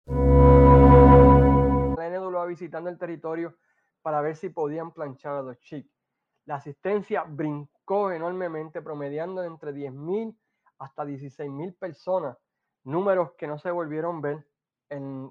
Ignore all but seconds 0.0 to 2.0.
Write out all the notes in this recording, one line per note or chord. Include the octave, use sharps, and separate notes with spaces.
C#2 B3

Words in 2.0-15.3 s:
la NWA visitando el territorio para ver si podían planchar a Los Chic. La asistencia brincó enormemente, promediando entre 10.000 hasta 16 mil personas, números que no se volvieron a ver en,